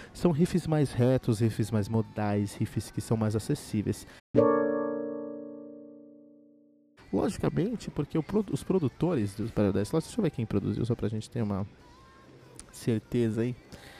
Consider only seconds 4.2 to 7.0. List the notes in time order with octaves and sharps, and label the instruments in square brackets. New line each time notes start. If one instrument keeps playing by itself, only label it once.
[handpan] A#3 D4 A4 A#4 C#5 D5